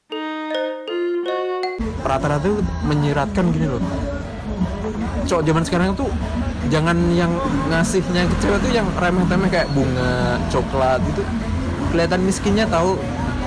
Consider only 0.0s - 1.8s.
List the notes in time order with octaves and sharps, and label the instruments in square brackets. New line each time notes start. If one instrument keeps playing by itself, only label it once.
[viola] D#4 [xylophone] A4
[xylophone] C5 D#5
[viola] F4 [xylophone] A4
[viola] F#4 [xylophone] C5 D#5
[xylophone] F#5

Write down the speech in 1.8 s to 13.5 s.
rata-rata tuh menyiratkan gini loh. Cowok zaman sekarang tuh jangan yang ngasihnya ke cewek tuh yang remeh-temeh kayak bunga coklat gitu. Kelihatan miskinnya tahu